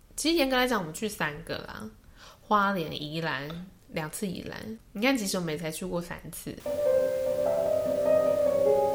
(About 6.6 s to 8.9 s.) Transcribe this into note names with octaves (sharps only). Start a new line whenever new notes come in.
D5
C5
D5
E5
D#5
D5
D#5
D5
C#5
G#4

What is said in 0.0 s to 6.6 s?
其实严格来讲，我们去三个啦，花莲、宜兰两次宜兰。你看，其实我们也才去过三次。